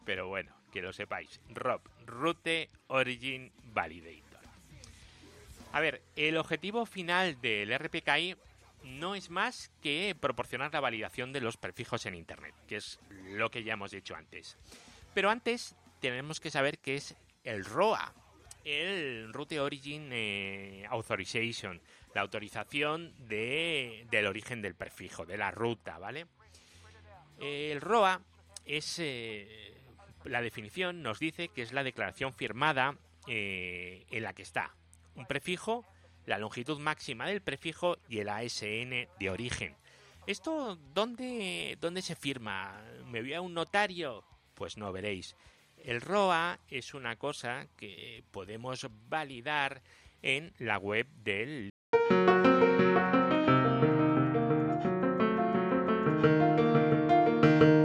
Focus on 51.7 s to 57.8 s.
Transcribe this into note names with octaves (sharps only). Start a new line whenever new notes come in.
A#4
F#3
F#4
C4
A#4
F#3
F#4
C4
D#4
C3
A#3
D#3
D#4
C3
A#3
D#3
F4
F#3
C4
A3
F4
F#3
C4
A3
D#3
D#3
F4
A#3
D#3
D#3
F4
A#3
D#3
D#3